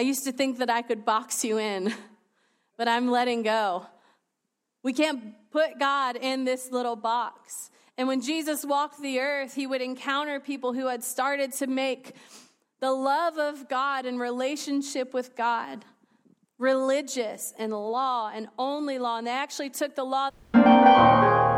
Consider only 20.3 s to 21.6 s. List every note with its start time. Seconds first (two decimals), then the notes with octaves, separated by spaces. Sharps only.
20.54 A#3 C4 D4
20.66 G5 C#6
20.82 B4 G5
20.94 D#2 A#2 C6 C#6
21.22 G#4